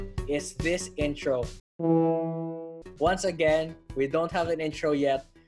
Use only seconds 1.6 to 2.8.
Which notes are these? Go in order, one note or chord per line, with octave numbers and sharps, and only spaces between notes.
E3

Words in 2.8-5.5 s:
Once again, we don't have an intro yet.